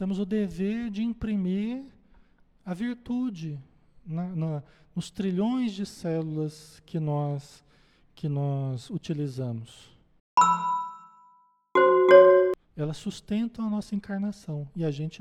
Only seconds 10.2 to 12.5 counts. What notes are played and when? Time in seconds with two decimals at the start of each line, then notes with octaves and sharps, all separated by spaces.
10.37 B5 E6
11.75 F#4 C5
12.09 F#4 C#5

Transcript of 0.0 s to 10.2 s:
temos o dever de imprimir a virtude na, na, nos trilhões de células que nós, que nós utilizamos.